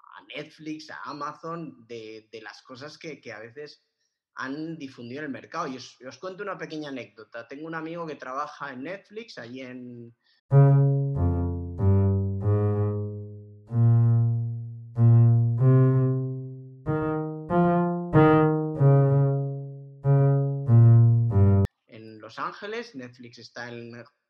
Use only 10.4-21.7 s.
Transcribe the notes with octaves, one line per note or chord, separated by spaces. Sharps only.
C#3
F2
G2
G#2
A#2
A#2
C3
D#3
F3
D#3
C#3
C#3
A#2
G2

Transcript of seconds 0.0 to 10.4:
Netflix, a Amazon, de, las cosas que, a veces han difundido en el mercado. Y os, cuento una pequeña anécdota. Tengo un amigo que trabaja en Netflix, allí en,